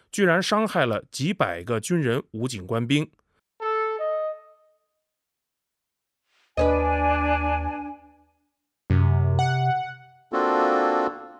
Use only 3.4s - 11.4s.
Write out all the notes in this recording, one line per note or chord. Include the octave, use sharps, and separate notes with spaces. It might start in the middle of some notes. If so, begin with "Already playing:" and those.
A4
D#5
D#2 D4 B4 C#5 D#5 G#5
F#2 C3
F#5
A#3 C4 D4 F4 F#4 A4